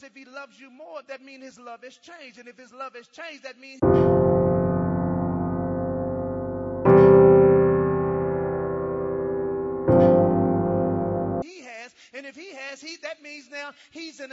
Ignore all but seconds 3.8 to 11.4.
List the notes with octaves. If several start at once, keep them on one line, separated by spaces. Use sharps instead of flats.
G1 F2 C3 F3
E2 C3 G3
G#1 G2 F3 C4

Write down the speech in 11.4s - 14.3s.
he has. And if he has, he, that means now he's in